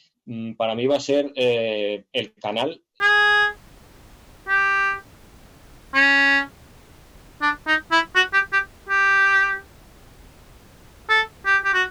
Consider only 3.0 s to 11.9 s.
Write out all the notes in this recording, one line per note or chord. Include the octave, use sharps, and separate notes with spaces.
G#4
G4
C#4
D4
D#4
E4
F#4
G4
G4
G4
A4
G4
G4
F#4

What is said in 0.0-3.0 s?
mm, para mí va a ser eh, el canal